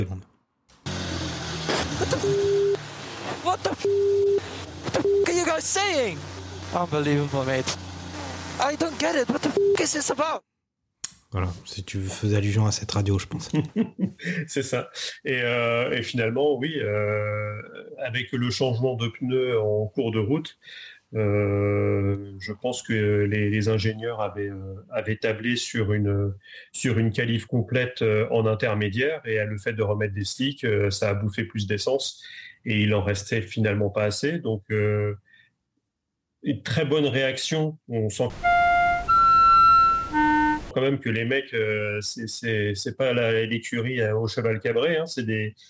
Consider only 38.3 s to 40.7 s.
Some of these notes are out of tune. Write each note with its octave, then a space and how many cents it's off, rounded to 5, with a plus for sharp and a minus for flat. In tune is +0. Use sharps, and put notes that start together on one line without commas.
F5 +5
E6 +40
D#4 -45